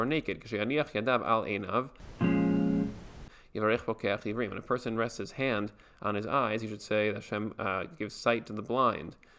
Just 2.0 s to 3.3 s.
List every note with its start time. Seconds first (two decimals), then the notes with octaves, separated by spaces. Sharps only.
2.21 A#2 F3 G#3 C#4